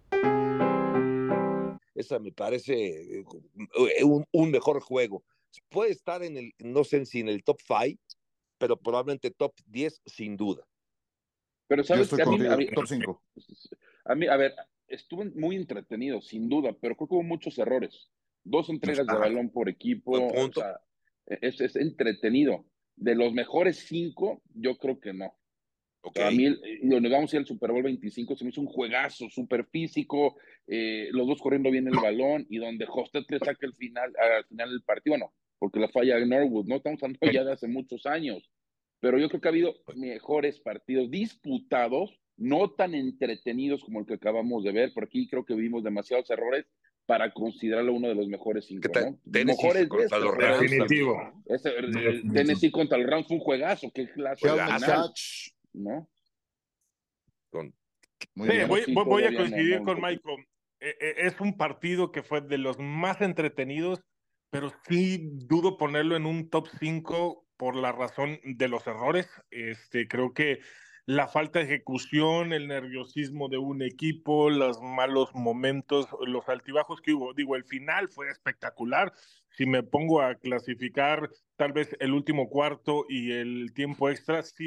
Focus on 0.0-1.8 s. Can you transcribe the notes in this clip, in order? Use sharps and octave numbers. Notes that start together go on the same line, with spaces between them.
G4
C3 G#4
E3 G3 C4
C3 G4
E3 G3 C4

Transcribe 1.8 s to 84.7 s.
esa me parece un, un, mejor juego. Puede estar en el, no sé si en el top five, pero probablemente top 10 sin duda. Pero sabes que a mí, a mí, top 5. A mí, a ver, estuvo muy entretenido, sin duda, pero creo que hubo muchos errores. Dos entregas de balón por equipo. O sea, es, es, entretenido. De los mejores cinco, yo creo que no. Okay. A mí, lo negamos al Super Bowl 25, se me hizo un juegazo, súper físico, eh, los dos corriendo bien el balón y donde Hostet le saca el final, al final del partido, bueno, porque la falla de Norwood, ¿no? Estamos hablando ya de hace muchos años, pero yo creo que ha habido mejores partidos disputados no tan entretenidos como el que acabamos de ver, porque aquí creo que vimos demasiados errores para considerarlo uno de los mejores cinco, ¿no? Mejores contra los Rams. Definitivo. Ese, Tennessee contra los Rams fue un juegazo, qué clase ¿no? Con... voy, a coincidir con Michael. E, e, es un partido que fue de los más entretenidos, pero sí dudo ponerlo en un top 5 por la razón de los errores. Este, creo que la falta de ejecución, el nerviosismo de un equipo, los malos momentos, los altibajos que hubo. Digo, el final fue espectacular. Si me pongo a clasificar tal vez el último cuarto y el tiempo extra, sí